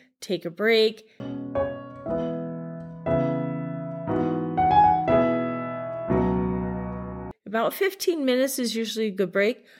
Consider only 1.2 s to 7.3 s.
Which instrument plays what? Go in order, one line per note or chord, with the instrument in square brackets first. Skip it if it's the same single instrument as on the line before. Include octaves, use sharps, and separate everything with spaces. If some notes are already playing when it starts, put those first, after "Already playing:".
Already playing: [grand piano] B2 G#3 C#4
[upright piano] C#5
[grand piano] E3 G#3 B3 [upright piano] E5
[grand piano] C#3 E3 B3 G#4 [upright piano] E5
[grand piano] G#2 E3 B3 F#4
[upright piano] F#5
G#5
F#5
[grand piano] B2 B3 E4 G#4 [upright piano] E5
[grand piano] C#2 B2 F#3